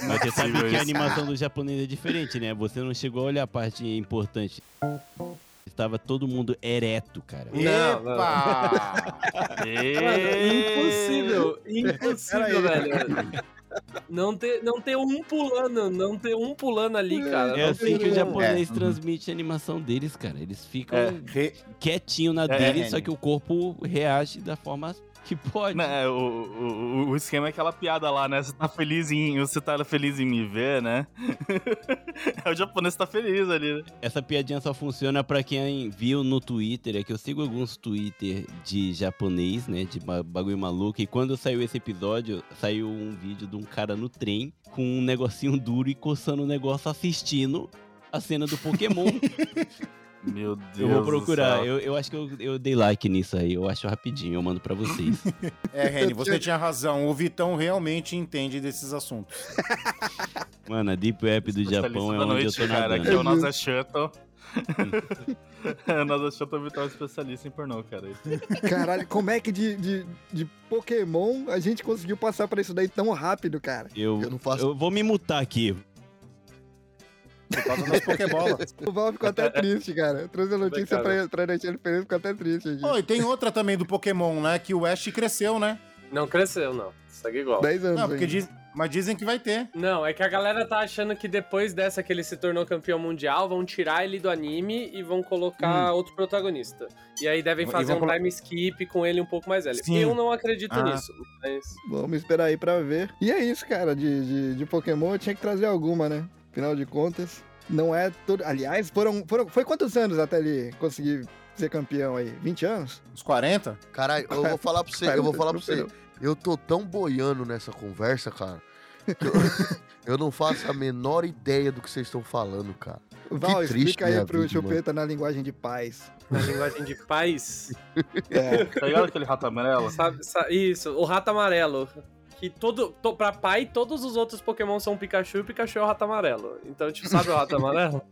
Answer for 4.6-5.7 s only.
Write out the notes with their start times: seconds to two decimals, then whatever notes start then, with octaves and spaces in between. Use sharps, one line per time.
4.82 D3 F5
5.20 F3 B3